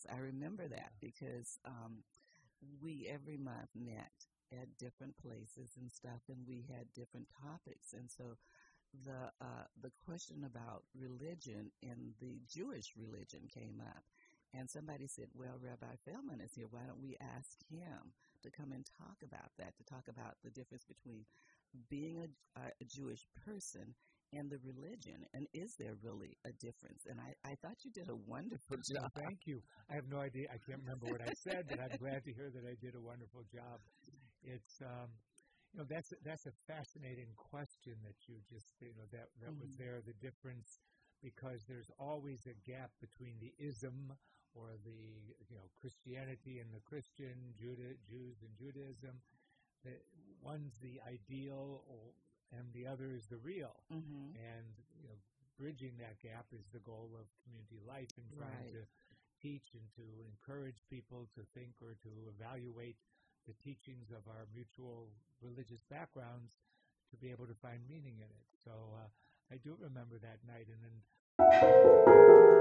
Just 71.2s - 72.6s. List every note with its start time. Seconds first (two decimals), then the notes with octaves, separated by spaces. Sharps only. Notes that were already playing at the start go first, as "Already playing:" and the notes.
71.39 E5 F#5
71.62 A#4 C5
71.84 A4 B4
72.07 G#4 A#4
72.28 G4 A4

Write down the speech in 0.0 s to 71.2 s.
I remember that because um, we every month met at different places and stuff, and we had different topics. And so the uh, the question about religion and the Jewish religion came up, And somebody said, Well, Rabbi Feldman is here. Why don't we ask him to come and talk about that, to talk about the difference between being a, a Jewish person and the religion? And is there really a difference? And I, I thought you did a wonderful job. Thank you. I have no idea. I can't remember what I said, but I'm glad to hear that I did a wonderful job. It's, um, you know, that's that's a fascinating question that you just, you know, that that mm-hmm. was there. The difference because there's always a gap between the ism or the you know Christianity and the Christian, Judah, Jews and Judaism. The, one's the ideal, or, and the other is the real. Mm-hmm. And you know, bridging that gap is the goal of community life and trying right. to teach and to encourage people to think or to evaluate the teachings of our mutual religious backgrounds to be able to find meaning in it. So uh, I do remember that night, and then